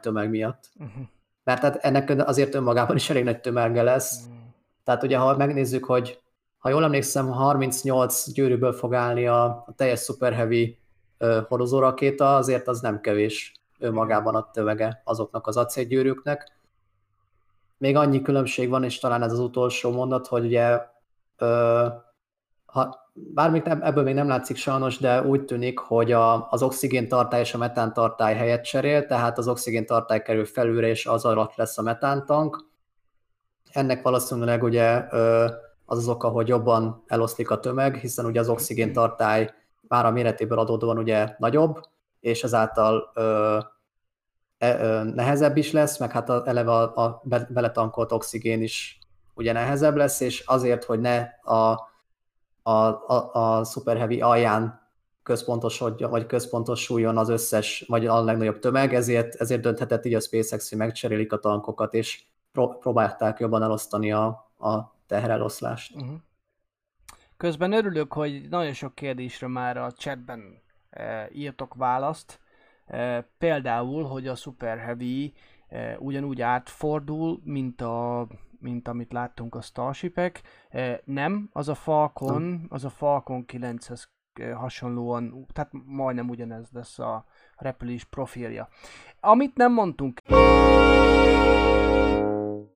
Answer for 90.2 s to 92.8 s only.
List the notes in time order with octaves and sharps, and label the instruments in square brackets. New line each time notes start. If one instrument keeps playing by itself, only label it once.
[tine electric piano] A#1 C5 C#6 [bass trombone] G#2 [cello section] C#4 A#4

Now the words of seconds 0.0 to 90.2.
tömeg miatt. Uh-huh. Mert tehát ennek azért önmagában is elég nagy tömege lesz. Uh-huh. Tehát ugye, ha megnézzük, hogy ha jól emlékszem, 38 gyűrűből fog állni a, a teljes Super Heavy uh, hordozó rakéta, azért az nem kevés önmagában a tövege azoknak az acélgyűrűknek. Még annyi különbség van, és talán ez az utolsó mondat, hogy ugye uh, ha, bár még nem, ebből még nem látszik sajnos, de úgy tűnik, hogy a, az oxigén tartály és a metán tartály helyet cserél, tehát az oxigén tartály kerül felülre, és az alatt lesz a metántank. Ennek valószínűleg ugye uh, az az oka, hogy jobban eloszlik a tömeg, hiszen ugye az oxigén tartály már a méretéből adódóan ugye nagyobb, és ezáltal ö, e, ö, nehezebb is lesz, meg hát a, eleve a, a beletankolt oxigén is ugye nehezebb lesz, és azért, hogy ne a, a, a, a Super Heavy alján központosodjon, vagy központosuljon az összes, vagy a legnagyobb tömeg, ezért, ezért dönthetett így a SpaceX, hogy megcserélik a tankokat, és pró- próbálták jobban elosztani a, a tehereloszlást. Uh-huh. Közben örülök, hogy nagyon sok kérdésre már a chatben e, írtok választ. E, például, hogy a Super Heavy e, ugyanúgy átfordul, mint, a, mint amit láttunk a Starshipek. E, nem, az a Falcon, az a Falcon 9-hez hasonlóan, tehát majdnem ugyanez lesz a repülés profilja. Amit nem mondtunk